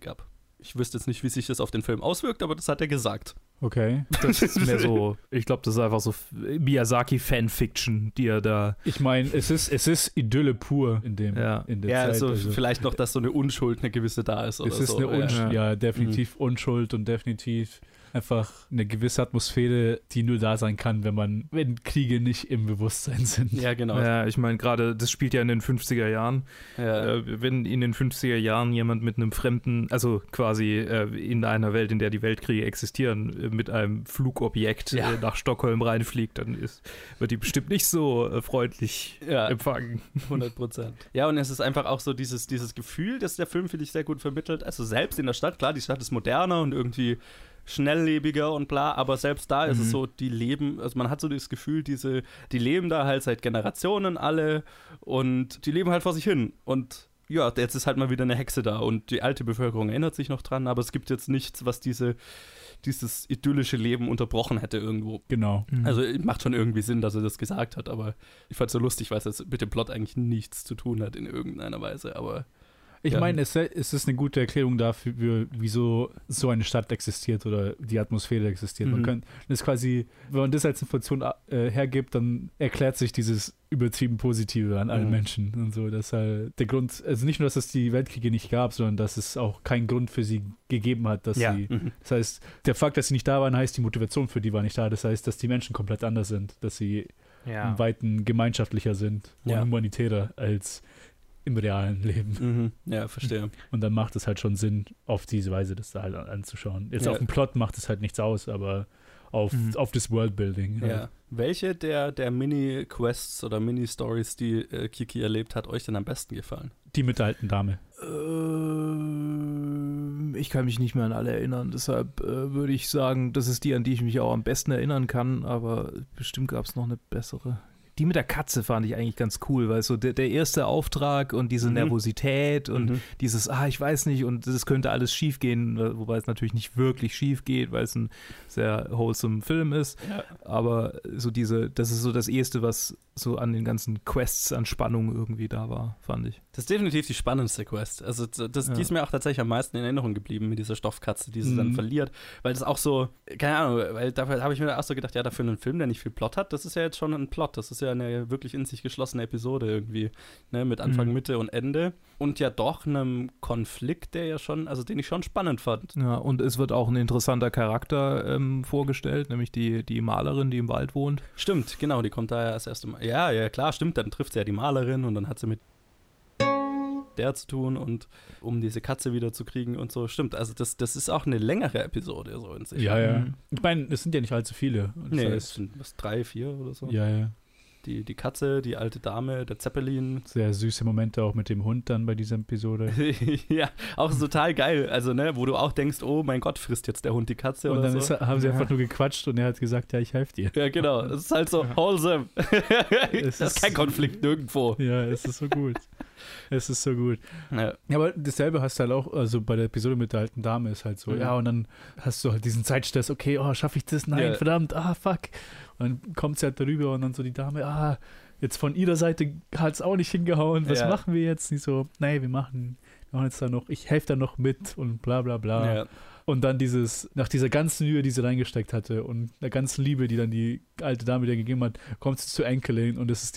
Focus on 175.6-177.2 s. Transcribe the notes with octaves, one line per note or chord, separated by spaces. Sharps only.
C#4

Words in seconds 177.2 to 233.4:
der zu tun und um diese Katze wieder zu kriegen und so. Stimmt, also das, das ist auch eine längere Episode so in sich. Ja, ja. Mhm. Ich meine, es sind ja nicht allzu viele. Das Nee, es heißt, sind was, drei, vier oder so. ja, ja. Die, die Katze, die alte Dame, der Zeppelin. Sehr süße Momente auch mit dem Hund dann bei dieser Episode. ja, auch total geil. Also, ne, wo du auch denkst, oh mein Gott, frisst jetzt der Hund die Katze Und oder dann so. ist, haben sie Ja. einfach nur gequatscht und er hat gesagt, ja, ich helfe dir. ja, genau. Es ist halt so wholesome. Es das ist kein Konflikt nirgendwo. Ja, es ist so gut. es ist so gut. Ja. Ja, aber dasselbe hast du halt auch, also bei der Episode mit der alten Dame ist halt so, Mhm. ja, und dann hast du halt diesen Zeitstress, okay, oh, schaffe ich das? Nein, Ja. verdammt, ah, fuck. Und dann kommt sie halt darüber und dann so die Dame, ah, jetzt von ihrer Seite hat es auch nicht hingehauen, was Ja. machen wir jetzt? Nicht so, nee, wir machen, wir machen jetzt da noch, ich helfe da noch mit und bla bla bla. Ja. Und dann dieses, nach dieser ganzen Mühe, die sie reingesteckt hatte und der ganzen Liebe, die dann die alte Dame dir gegeben hat, kommt sie zu Enkelin und es ist